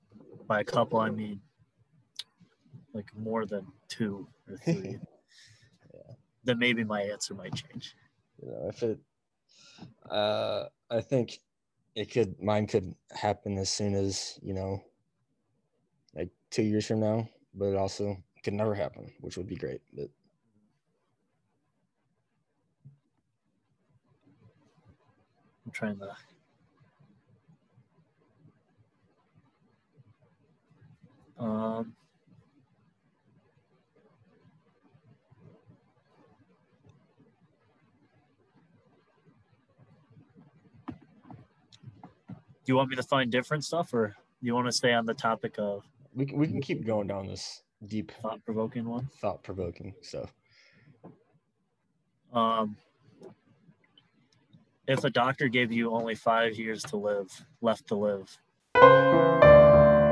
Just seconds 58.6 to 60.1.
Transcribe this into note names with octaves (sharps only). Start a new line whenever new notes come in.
B4
C#3 C5
E3
D2 D5
D2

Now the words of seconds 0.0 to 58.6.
by a couple I mean like more than two or three, Yeah. then maybe my answer might change. You know, if it, uh, I think it could, mine could happen as soon as, you know, two years from now, but it also could never happen, which would be great. But I'm trying to. Um, do you want me to find different stuff, or do you want to stay on the topic of we can, we can keep going down this deep thought provoking one? thought provoking stuff. Um, if a doctor gave you only five years to live, left to live,